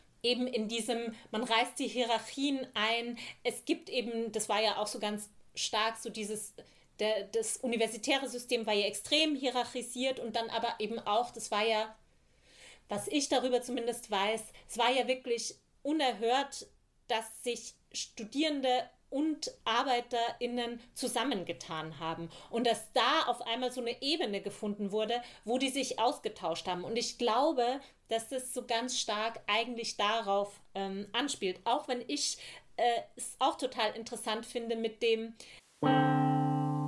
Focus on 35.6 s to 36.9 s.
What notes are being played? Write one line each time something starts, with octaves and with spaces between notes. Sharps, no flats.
D3 C4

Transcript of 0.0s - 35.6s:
eben in diesem, man reißt die Hierarchien ein. Es gibt eben, das war ja auch so ganz stark so dieses, der, das universitäre System war ja extrem hierarchisiert und dann aber eben auch, das war ja, was ich darüber zumindest weiß, es war ja wirklich unerhört, dass sich Studierende und ArbeiterInnen zusammengetan haben. Und dass da auf einmal so eine Ebene gefunden wurde, wo die sich ausgetauscht haben. Und ich glaube, dass das so ganz stark eigentlich darauf ähm, anspielt. Auch wenn ich äh, es auch total interessant finde mit dem,